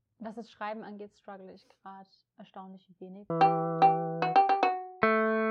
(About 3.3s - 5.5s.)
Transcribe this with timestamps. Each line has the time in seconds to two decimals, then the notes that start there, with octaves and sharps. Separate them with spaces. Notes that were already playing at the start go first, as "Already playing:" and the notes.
Already playing: E3
3.41 G4
3.82 G4
4.22 F#4
4.36 G4
4.49 G4
4.63 F#4
5.03 A3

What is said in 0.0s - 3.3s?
Was das Schreiben angeht, struggle ich gerade erstaunlich wenig.